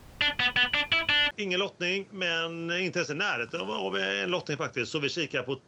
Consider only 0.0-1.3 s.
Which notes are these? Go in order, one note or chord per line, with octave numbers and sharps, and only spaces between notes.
D4
B3
B3
D4
E4
D4